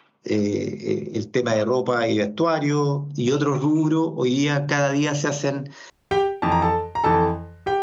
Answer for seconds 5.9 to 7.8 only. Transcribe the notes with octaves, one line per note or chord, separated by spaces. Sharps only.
G4 G5
F2 E3 A5
A#5
A4 A5
A#5
F2 E3 A4 A5
G4 G5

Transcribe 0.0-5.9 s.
eh, eh, el tema de ropa y vestuario y otros rubros. Hoy día cada día se hacen,